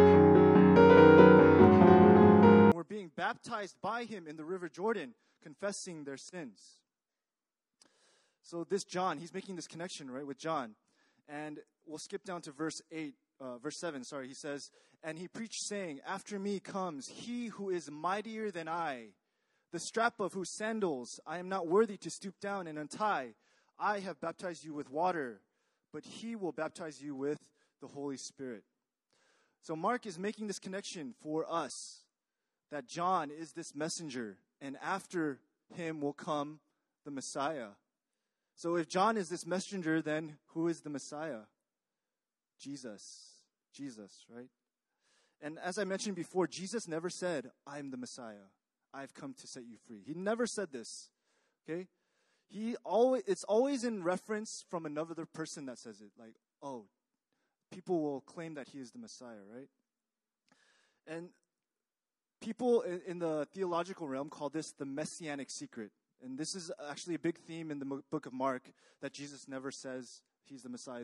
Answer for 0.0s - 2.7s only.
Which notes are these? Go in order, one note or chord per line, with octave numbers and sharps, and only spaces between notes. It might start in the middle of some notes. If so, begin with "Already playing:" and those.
Already playing: F#2 G#4
D#3
F#3
F#2
F#2 A#4
B4
D#3 A#4
F#3 B4
F#2
G#2 F#4
F3
F#4
G#3
G#4
G#2
G#2 A#4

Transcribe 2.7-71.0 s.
were being baptized by him in the river Jordan, confessing their sins. So, this John, he's making this connection, right, with John. And we'll skip down to verse 8, uh, verse 7, sorry. He says, And he preached, saying, After me comes he who is mightier than I, the strap of whose sandals I am not worthy to stoop down and untie. I have baptized you with water but he will baptize you with the Holy Spirit. So Mark is making this connection for us that John is this messenger, and after him will come the Messiah. So if John is this messenger, then who is the Messiah? Jesus. Jesus, right? And as I mentioned before, Jesus never said, I'm the Messiah. I've come to set you free. He never said this. Okay? He always it's always in reference from another person that says it like oh people will claim that he is the messiah right? And people in, the theological realm call this the messianic secret. And this is actually a big theme in the book of mark that jesus never says he's the messiah.